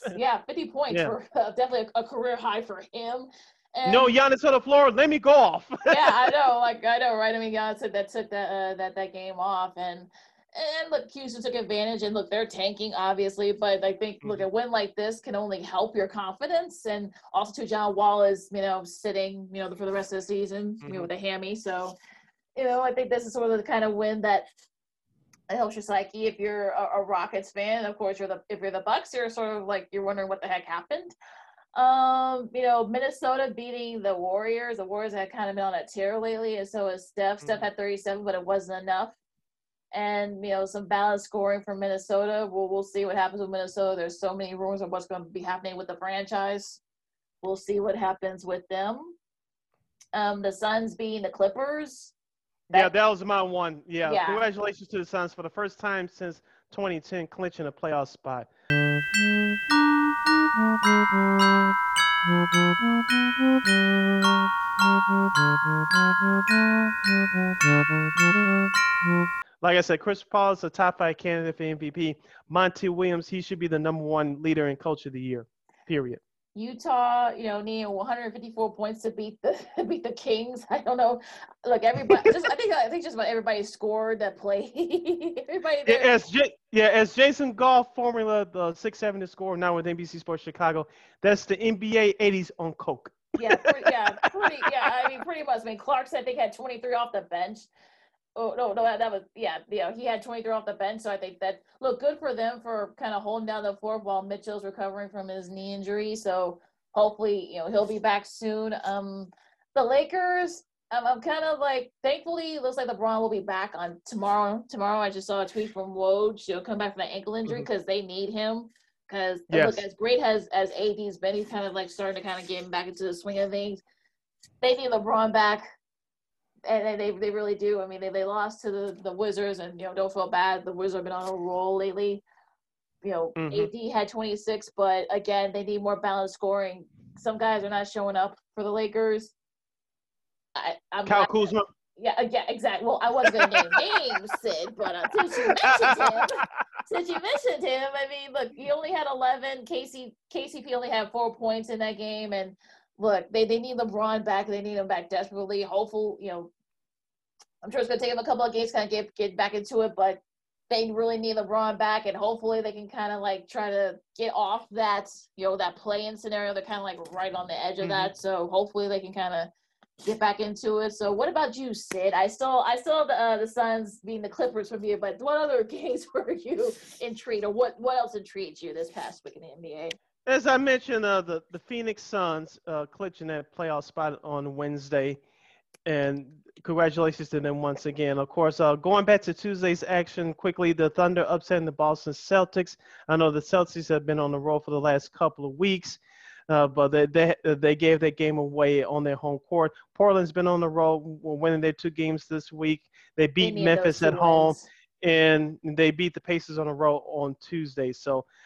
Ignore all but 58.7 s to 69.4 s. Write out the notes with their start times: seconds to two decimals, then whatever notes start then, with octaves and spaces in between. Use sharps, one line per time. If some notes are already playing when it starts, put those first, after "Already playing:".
Already playing: D3 G6 B6 E7 G7
59.13 G#3 G6 B6 E7 G7
59.70 D4 A#5 D6 F#6 A#6
60.26 D#4 A#5 D6 F#6 A#6
60.55 A3
60.83 G#3 B5 E6 G6 C7
61.11 G3
61.39 B5 E6 G6 C7
61.96 E6 G#6 C#7 F#7
62.24 F3
62.52 F3 E6 G#6 C#7 F#7
62.80 A#3
63.09 B3 F#6 A#6 D#7 G7
63.38 C4
63.65 G3 F#6 A#6 D#7 G7
64.22 A#5 C#6 F6
64.78 G3 A#5 C#6 F6
65.07 G3
65.35 D3 C6 F6 G#6
65.63 D#3
65.91 F#3 C6 F6 G#6
66.20 G3
66.48 A3 F#6 A#6 D#7
67.04 G3 F#6 A#6 D#7
67.32 F#3
67.60 D3 C#6 F6 A6 C#7 E7
67.89 D#3
68.17 F3 C#6 F6 A6 C#7 E7
68.33 G#3
68.45 G3
68.74 C6 F6 A#6 D7
69.02 F3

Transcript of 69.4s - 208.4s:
Like I said, Chris Paul is a top five candidate for MVP. Monty Williams, he should be the number one leader in coach of the year. Period. Utah, you know, needing 154 points to beat the beat the Kings. I don't know. Look, everybody. just, I think I think just about everybody scored that play. everybody. Yeah, as J- yeah, as Jason Goff, formula the six seven to score now with NBC Sports Chicago. That's the NBA 80s on coke. yeah, pretty, yeah, pretty, yeah. I mean, pretty much. I mean, Clarkson I think had 23 off the bench. Oh no, no, that was yeah, yeah. He had 23 off the bench, so I think that look good for them for kind of holding down the fort while Mitchell's recovering from his knee injury. So hopefully, you know, he'll be back soon. Um, the Lakers, um, I'm kind of like thankfully looks like LeBron will be back on tomorrow. Tomorrow, I just saw a tweet from Woj. He'll come back from the ankle injury because mm-hmm. they need him. Because yes. look, as great as as AD's been, he's kind of like starting to kind of get back into the swing of things. They need LeBron back and they they really do. I mean, they, they lost to the, the Wizards, and you know, don't feel bad. The Wizards have been on a roll lately. You know, mm-hmm. AD had 26, but again, they need more balanced scoring. Some guys are not showing up for the Lakers. I, I'm Kyle Kuzma. Yeah, uh, yeah, exactly. Well, I wasn't going to name names, Sid, but uh, since you mentioned him, since you mentioned him, I mean, look, he only had 11. Casey KCP only had four points in that game, and look, they, they need LeBron back. They need him back desperately. Hopeful, you know, I'm sure it's going to take him a couple of games kind of get get back into it, but they really need LeBron back, and hopefully they can kind of like try to get off that you know that play-in scenario. They're kind of like right on the edge of mm-hmm. that, so hopefully they can kind of get back into it. So what about you, Sid? I still I still the uh, the Suns being the Clippers from you, but what other games were you intrigued, or what what else intrigued you this past week in the NBA? As I mentioned, uh, the the Phoenix Suns uh, clinching that playoff spot on Wednesday, and congratulations to them once again. Of course, uh, going back to Tuesday's action quickly, the Thunder upsetting the Boston Celtics. I know the Celtics have been on the roll for the last couple of weeks. uh, but they, they they gave that game away on their home court. Portland's been on the road, winning their two games this week. They beat Memphis at home, wins. and they beat the Pacers on the road on Tuesday. So